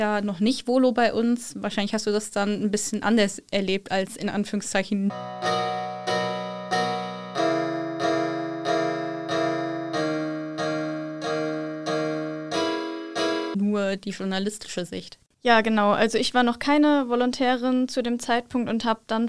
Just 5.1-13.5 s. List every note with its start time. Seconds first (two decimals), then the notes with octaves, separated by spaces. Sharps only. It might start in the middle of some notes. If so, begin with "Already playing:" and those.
Already playing: B2 F#3 B3 F#4
5.42 B2 F#3 B3 F#4 A#4
6.07 B2 F#3 B3 F#4 A#4
6.71 B2 F#3 B3 F#4 A#4
7.35 C#3 E3 A#3
8.00 C#3 E3 A#3
8.65 C#3 E3 A#3
9.29 C#3 E3 A#3
9.94 D#3 A#3 C#4
10.58 D#3 A#3 C#4
11.22 D#3 A#3 C#4
11.86 D#3 A#3 C#4
12.52 A#3 C#4 E4 G#4 B4
13.16 A#3 C#4 E4 G#4 B4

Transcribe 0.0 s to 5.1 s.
Jahr noch nicht Volo bei uns. Wahrscheinlich hast du das dann ein bisschen anders erlebt als in Anführungszeichen